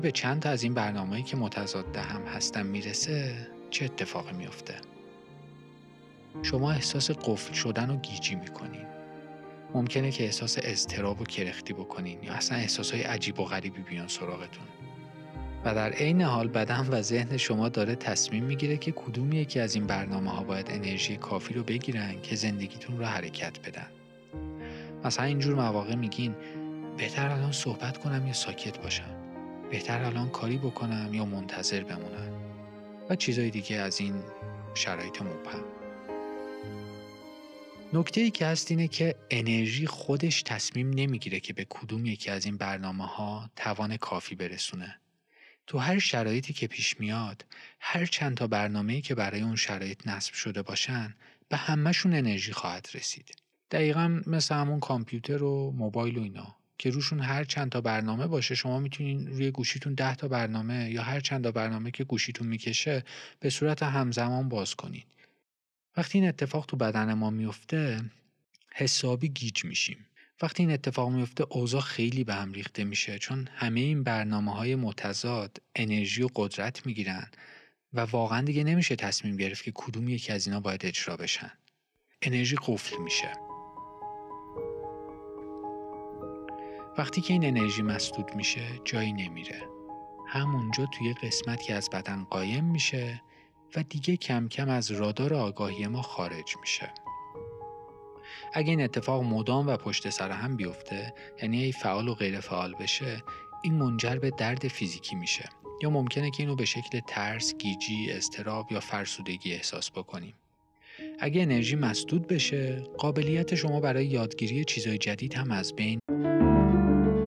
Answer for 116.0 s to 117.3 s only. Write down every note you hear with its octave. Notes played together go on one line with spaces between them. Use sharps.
D3
E4
D2
G3
F4
D3
A3